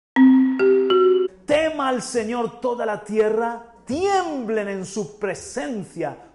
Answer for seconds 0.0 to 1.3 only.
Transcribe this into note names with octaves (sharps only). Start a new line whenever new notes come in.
C4
G4
F#4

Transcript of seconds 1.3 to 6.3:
tema al Señor toda la tierra, tiemblen en su presencia